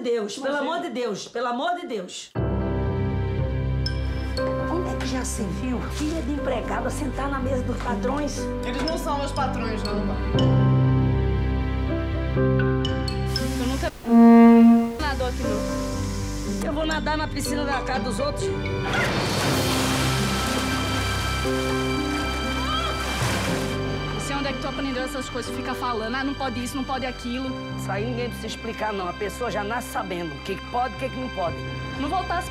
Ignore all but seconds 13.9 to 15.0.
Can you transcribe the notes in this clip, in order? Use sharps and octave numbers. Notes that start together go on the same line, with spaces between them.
A#3